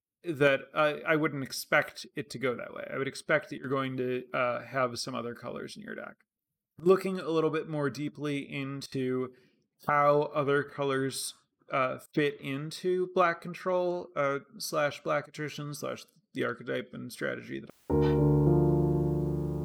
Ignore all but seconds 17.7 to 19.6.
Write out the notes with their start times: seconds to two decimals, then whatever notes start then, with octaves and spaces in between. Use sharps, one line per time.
17.90 D2 A#4
18.18 D3
18.46 F3